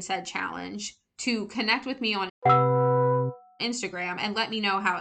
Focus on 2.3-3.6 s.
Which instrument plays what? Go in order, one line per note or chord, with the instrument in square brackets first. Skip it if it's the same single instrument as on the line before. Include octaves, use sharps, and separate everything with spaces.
[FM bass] C3 [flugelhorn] B4 [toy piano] F#5 E6